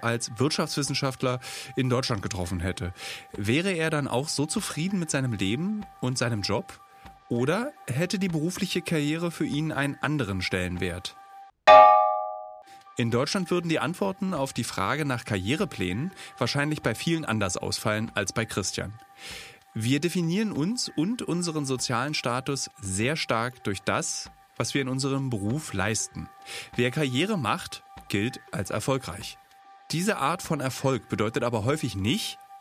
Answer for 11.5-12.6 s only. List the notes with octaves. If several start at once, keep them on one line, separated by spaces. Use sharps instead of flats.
D#5 F#5 G#5 D6